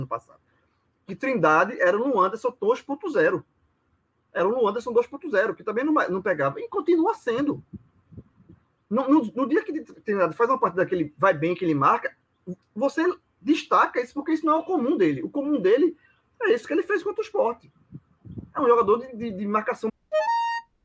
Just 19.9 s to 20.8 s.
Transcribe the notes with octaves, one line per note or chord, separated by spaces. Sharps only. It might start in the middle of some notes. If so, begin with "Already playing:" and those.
D#5
A5
A#5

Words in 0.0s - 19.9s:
ano passado. Que Trindade era o Anderson 2.0. Era o Anderson 2.0, que também não, não pegava. E continua sendo. No, no, no dia que Trindade faz uma partida que ele vai bem, que ele marca, você destaca isso, porque isso não é o comum dele. O comum dele é isso que ele fez contra o esporte. É um jogador de, de, de marcação